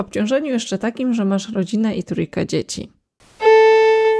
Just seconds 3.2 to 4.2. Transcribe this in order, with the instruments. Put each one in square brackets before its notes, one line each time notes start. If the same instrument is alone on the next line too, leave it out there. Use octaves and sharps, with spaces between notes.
[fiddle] A4